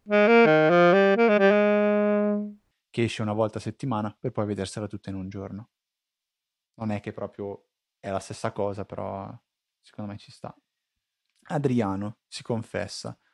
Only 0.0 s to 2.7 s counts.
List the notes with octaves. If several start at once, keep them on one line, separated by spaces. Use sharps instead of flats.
G#3
A#3
D#3
F3
G3
A#3
G#3
G3
G#3